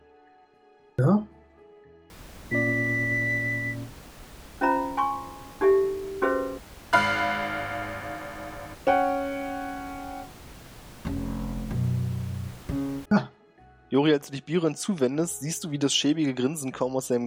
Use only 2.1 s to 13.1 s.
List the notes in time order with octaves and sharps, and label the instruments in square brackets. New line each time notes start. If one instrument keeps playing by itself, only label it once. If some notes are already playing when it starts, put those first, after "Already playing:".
[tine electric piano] A#2 C#4 D5 [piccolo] B6
[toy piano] C#4 F4 C5 E5 A#5 B5
G#5 C6 C#6
D#4 G4 A4 E5
C#4 F#4 G#4 B4 C5 E5
[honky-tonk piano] G#1 F5 B5 F6 F#6
[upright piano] C#4 F#5 G5
[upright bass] F1 C#4
F#2 B2
C#3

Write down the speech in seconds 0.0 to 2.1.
Ja?